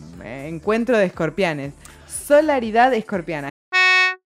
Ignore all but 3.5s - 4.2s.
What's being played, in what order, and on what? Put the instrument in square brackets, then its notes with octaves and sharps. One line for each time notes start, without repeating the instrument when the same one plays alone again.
[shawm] F#4